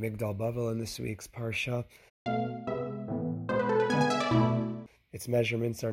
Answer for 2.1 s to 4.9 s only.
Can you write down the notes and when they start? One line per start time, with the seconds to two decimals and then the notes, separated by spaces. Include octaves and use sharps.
2.26 B2 A3 F5
2.67 C3 G#3 B3 E5
3.08 A2 E3 B3
3.49 B2 G#3 B3 C5
3.59 B4
3.69 A4
3.80 B4
3.90 D3 G#3 B3 G#5
4.01 G#5
4.10 E5
4.20 D5
4.31 B2 A3 E4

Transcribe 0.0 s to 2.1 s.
Migdal Bavel in this week's Parsha,